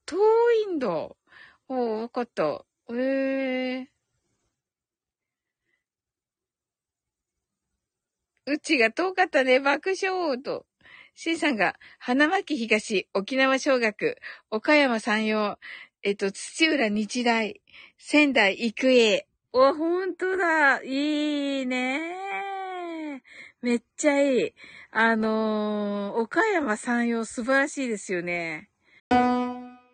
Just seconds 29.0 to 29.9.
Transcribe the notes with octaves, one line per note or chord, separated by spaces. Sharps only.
B3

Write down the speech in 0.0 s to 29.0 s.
遠いんだ。おー、わかった。ええー。うちが遠かったね、爆笑と。C さんが、花巻東、沖縄小学、岡山山陽、えっと、土浦日大、仙台育英。お、ほんとだ。いいねめっちゃいい。あのー、岡山山陽素晴らしいですよね。